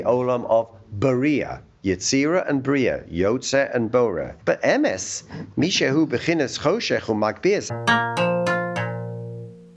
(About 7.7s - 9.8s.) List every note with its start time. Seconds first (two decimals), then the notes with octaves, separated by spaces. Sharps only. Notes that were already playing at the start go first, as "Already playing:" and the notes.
Already playing: A#2
7.87 A#3
8.17 F3
8.47 F4
8.76 A#2